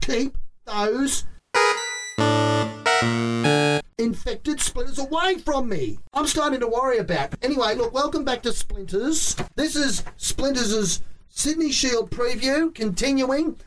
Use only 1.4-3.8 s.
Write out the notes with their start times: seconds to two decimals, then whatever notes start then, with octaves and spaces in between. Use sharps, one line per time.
1.54 G#4 A#4 B4
1.77 B6
2.18 A2 D4
2.86 A#4 E5 F#5
3.02 A#2
3.44 D3 G#5